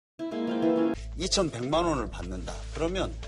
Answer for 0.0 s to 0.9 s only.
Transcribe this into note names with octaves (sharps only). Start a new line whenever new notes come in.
E4
G#3 A#3 E4
F3 F5 G5
E3 E4
F3 C#4 G#4